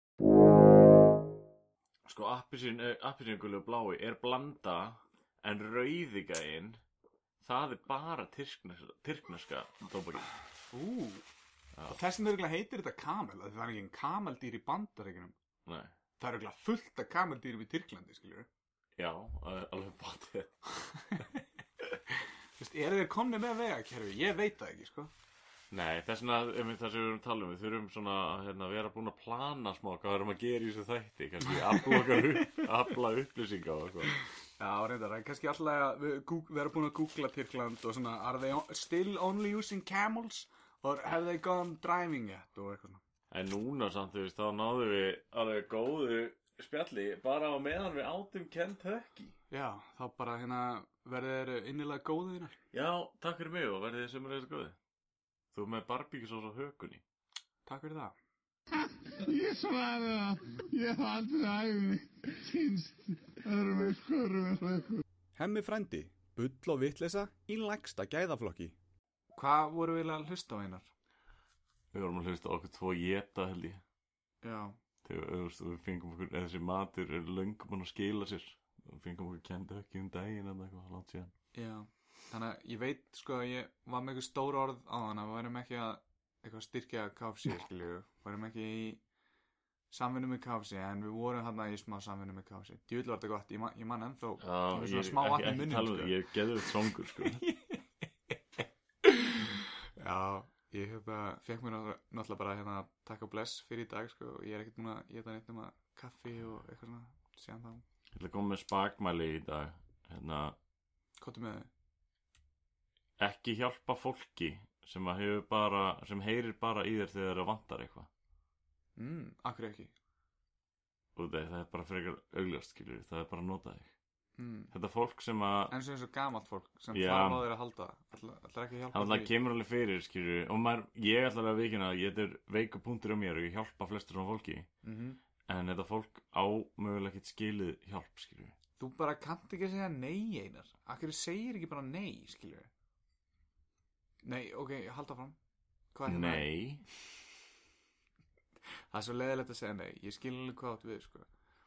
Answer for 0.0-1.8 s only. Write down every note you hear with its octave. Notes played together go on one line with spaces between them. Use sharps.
G#1 G#2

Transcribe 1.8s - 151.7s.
Sko appisinn, appisingulu og blái er blanda en rauðigæinn það er bara tyrkneska, tyrkneska tóbaki. Ú, og þess vegna örugglega heitir þetta kamel, af því það er ekki en kameldýr í bandaríkjunum. Nei, Það er örugglega fullt af kameldýrum í Tyrklandi, skiljur. já, eh, alveg báttið. Þú veist, eru þeir komni með vegakerfi? Ég veit það ekki, sko. Nei, þess vegna, einmitt það sem við erum að tala um, við þurfum svona að hérna, vera búin að plana smá hvað við erum að gera í þessu þætti, kannski afla okkar upp, afla upplýsinga og eitthvað. Já, reyndar, það er kannski alltaf að við vera búin að googla Tyrkland og svona, are they still only using camels? Or have they gone driving yet? Og eitthvað svona. En núna samt, þú veist, þá náðum við alveg góðu spjalli bara á meðan við átum Kentucky. Já, þá bara hérna verður þeir innilega góðu þínar. Já, takk fyrir mig og verðið þið sem er þessu góði. Þú með barbíkisós á hökunni. Takk fyrir það. Ég svaraði það. Ég hef aldrei æfni. Týnst öðrum með skörum eins og eitthvað. Hemmi frændi, bull og vitleysa í lægsta gæðaflokki. Hvað voru við að hlusta á einar? Við vorum að hlusta á okkur tvo geta held ég. Já, Þegar við fengum okkur, eða þessi matur er löngum búin að skila sér. Við fengum okkur Kentucky um daginn en eitthvað langt síðan. já. Þannig að ég veit sko að ég var með eitthvað stór orð á þann að við værum ekki að eitthvað styrkja KFC, skilju. Við værum ekki í samvinnu með KFC en við vorum þarna í smá samvinnu með KFC. Djúvill var þetta gott, ég man, ég man ennþá svona ég, smá vatn í ekki, ekki munnin, tala um sko. ég er geðveit songur, sko. Já, ég hérna, fekk mér náttúrulega- bara hérna takk og bless fyrir í dag sko og ég er ekkert núna, ég er það neitt um kaffi og eitthvað svona, síðan þá. Ég ætla að koma með spakmæli í dag. Hérna, ekki hjálpa fólki sem að bara, sem heyrir bara í þér þegar það vantar eitthvað. Mm, akkur ekki. Og það, það er bara frekar augljóst, skilur, það er bara að nota þig. Mm. Þetta fólk sem að, En eins og gamalt fólk sem Já. þarf á þeir að halda ætla, ætla ekki að hjálpa það alltaf kemur alveg fyrir, skilur, og maður, ég ætla alveg að vikina að ég er veiku punktur um mér og ég hjálpa flestur svona fólki. mm en þetta fólk á mögulega ekkert skilið hjálp skilur Þú bara kannt ekki að segja nei einar Akkur segir ekki bara nei, skilur Nei, ok, halda fram Hvað er hérna? nei, Það er svo leiðilegt að segja nei Ég skil alveg hvað átt við, sko